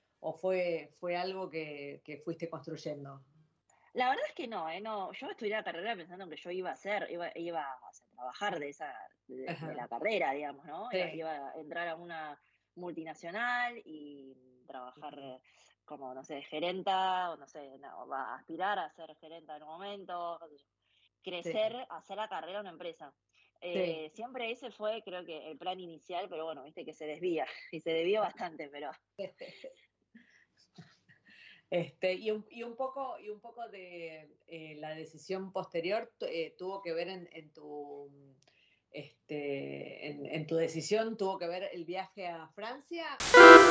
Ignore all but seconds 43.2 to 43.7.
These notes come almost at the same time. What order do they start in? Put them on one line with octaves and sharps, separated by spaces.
B4 F4 G4 E4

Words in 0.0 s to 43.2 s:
o fue, fue algo que, que fuiste construyendo. La verdad es que no, ¿eh? no, yo estudié la carrera pensando que yo iba a hacer, iba, iba a trabajar de esa, de, la carrera, digamos, ¿no? Sí. Iba, a entrar a una multinacional y trabajar como, no sé, gerenta, o no sé, no, va a aspirar a ser gerenta en un momento, crecer, hacer la carrera en una empresa. Eh, Siempre ese fue, creo que, el plan inicial, pero bueno, viste que se desvía, y se desvió bastante, pero Este, y, un, y un poco, y un poco de eh, la decisión posterior eh, tuvo que ver en, en tu este, en, en tu decisión, tuvo que ver el viaje a Francia,